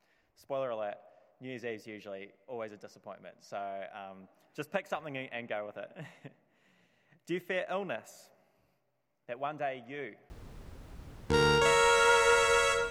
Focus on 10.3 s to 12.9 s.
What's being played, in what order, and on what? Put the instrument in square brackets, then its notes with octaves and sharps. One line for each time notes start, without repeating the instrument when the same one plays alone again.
[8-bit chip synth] D2 A#5 [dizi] A#4
[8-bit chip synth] C#5 E5